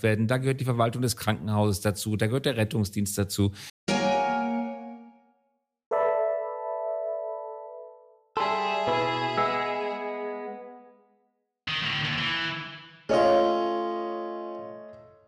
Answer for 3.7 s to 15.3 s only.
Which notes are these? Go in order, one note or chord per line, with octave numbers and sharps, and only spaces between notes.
A#3 A#4 C#5 F#5 G#5 A#5
A4 B4 D5 E5 A5 B5
G3 G#4 A4 E5 C6
B2 E4 B4
G#3 B3 E6
D#3
A2 D3
D#2
E3
A3 C#4 F4 C#5 D#5